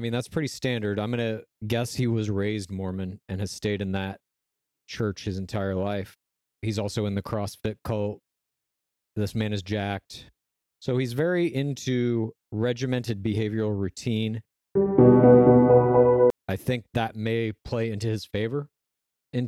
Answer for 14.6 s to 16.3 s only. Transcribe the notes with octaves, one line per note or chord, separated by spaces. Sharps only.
G3
B2
B3
B2
B4
B4